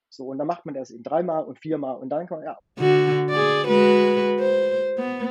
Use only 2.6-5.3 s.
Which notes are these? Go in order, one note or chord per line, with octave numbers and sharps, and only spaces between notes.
D3 F#4
G#4 D5
G#3 F#4 B4
C5
B3